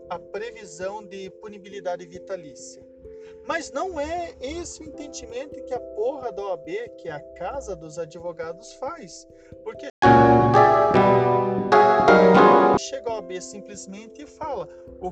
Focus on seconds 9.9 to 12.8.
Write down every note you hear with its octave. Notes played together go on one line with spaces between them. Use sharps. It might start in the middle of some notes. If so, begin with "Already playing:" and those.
C#2 A#2 C#4 F#4 G#5
G4 G#4 D5 E5
B2 G3 B3
F#4 G#4 C#5 E5 F5 G#5
F#3 G3 D#4 A#4 F5
G3 B3 C#4 F4 F#4 G#4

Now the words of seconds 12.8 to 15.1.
chega a OAB simplesmente e fala: o